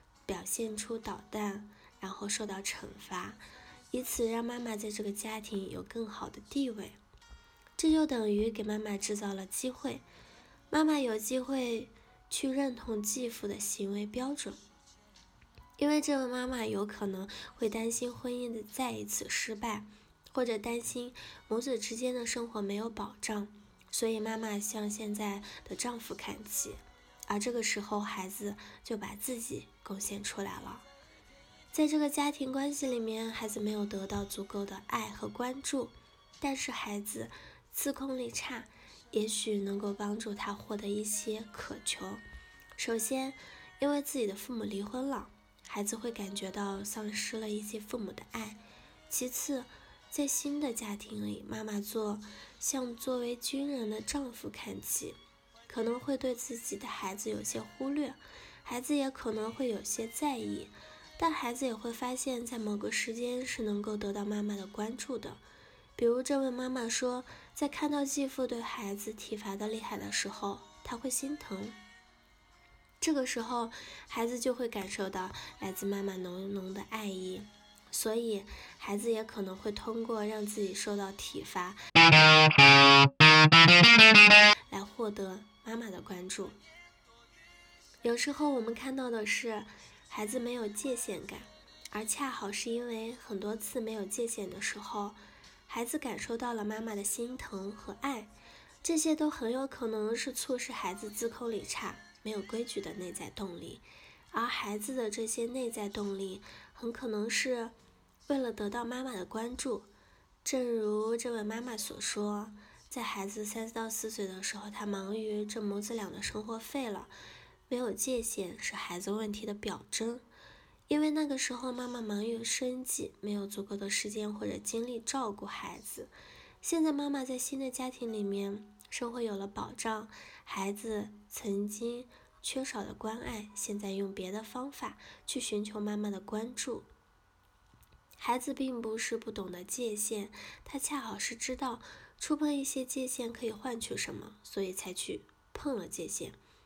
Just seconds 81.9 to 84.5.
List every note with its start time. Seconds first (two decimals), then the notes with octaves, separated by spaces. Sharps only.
81.96 E3
82.12 D#3
82.59 C#3
83.21 D#3
83.52 E3
83.68 F3
83.83 A#3
83.98 A3
84.15 G#3
84.30 G#3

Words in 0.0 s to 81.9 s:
表现出捣蛋，然后受到惩罚，以此让妈妈在这个家庭有更好的地位。这就等于给妈妈制造了机会，妈妈有机会去认同继父的行为标准，因为这位妈妈有可能会担心婚姻的再一次失败，或者担心母子之间的生活没有保障，所以妈妈向现在的丈夫看齐，而这个时候孩子就把自己贡献出来了，在这个家庭关系里面，孩子没有得到足够的爱和关注，但是孩子。自控力差，也许能够帮助他获得一些渴求。首先，因为自己的父母离婚了，孩子会感觉到丧失了一些父母的爱。其次，在新的家庭里，妈妈做向作为军人的丈夫看齐，可能会对自己的孩子有些忽略，孩子也可能会有些在意，但孩子也会发现，在某个时间是能够得到妈妈的关注的。比如这位妈妈说，在看到继父对孩子体罚的厉害的时候，她会心疼。这个时候，孩子就会感受到来自妈妈浓浓的爱意，所以孩子也可能会通过让自己受到体罚